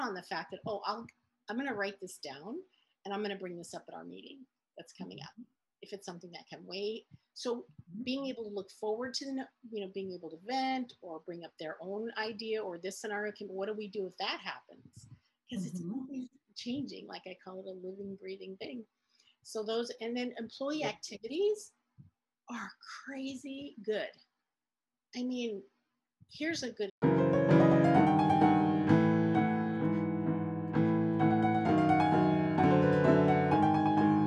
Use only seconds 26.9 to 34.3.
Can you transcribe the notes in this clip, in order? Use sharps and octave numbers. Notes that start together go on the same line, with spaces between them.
F#2 C#3 E3 A#4
C5
C#5
F#2 C#3 E3 D5
D#5
D#5
F5
G2 D#3 F#5
G5
G#5
G5
G2 D#3 F#5
A2 E3
A2 E3 F#5
G#2 E3
G#2 E3
A2 E3
A2 E3 F#5
F#5
F#5
F#5
F#2 D#3 F5
F5
F#5
G#5
F#2 D#3
F#2 F#5
D3
C5
B4
B4
F#2 D3 E5
F#5
G#2 D#3 G#5
G5
G#5
G#5
G#2 D#3 G#5